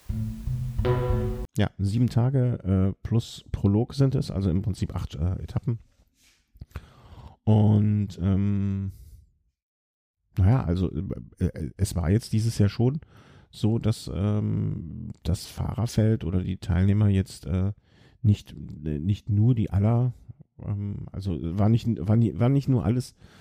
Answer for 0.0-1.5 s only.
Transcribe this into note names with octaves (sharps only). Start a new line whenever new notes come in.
A2
B2
A2
B2
A2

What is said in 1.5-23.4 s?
Ja, sieben Tage äh, plus Prolog sind es, also im Prinzip acht äh, Etappen. Und ähm, naja, also äh, äh, es war jetzt dieses Jahr schon so, dass ähm, das Fahrerfeld oder die Teilnehmer jetzt äh, nicht nicht nur die aller, ähm, also war nicht war, nie, war nicht nur alles